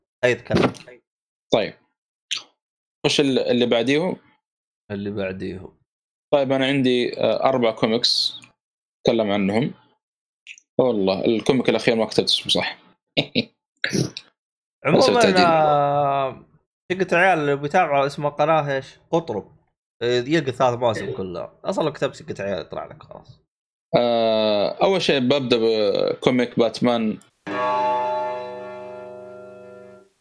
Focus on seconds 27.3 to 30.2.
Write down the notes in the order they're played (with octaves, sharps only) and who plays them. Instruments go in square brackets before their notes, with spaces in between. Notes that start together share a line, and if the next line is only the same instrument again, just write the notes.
[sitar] G2 B2